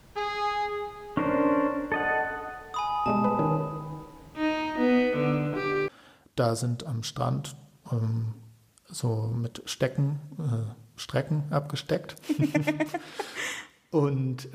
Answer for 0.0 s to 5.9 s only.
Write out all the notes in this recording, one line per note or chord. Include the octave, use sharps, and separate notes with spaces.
G#4
C#4 D4 A#4 C5
A4 D#5 F#5
G#5 B5 D#6
B2 G3 G#3 A5
B4
D#3 C#4
D#4
B3
D3
G4